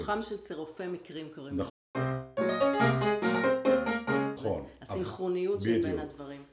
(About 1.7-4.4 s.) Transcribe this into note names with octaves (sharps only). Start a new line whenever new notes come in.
C2 C4 C5
A#2 F#3 C#5
D#5
C#4 C#5
G#4
C2 A#3 A#4
G#3 G#4
A#2 F#3 A#3 A#4
A#4
C4 C5
D#2 C4 C5
A#3 A#4
C#3 G#3 A#3 C#4 A#4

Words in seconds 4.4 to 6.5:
נכון. הסינכרוניות של בין הדברים.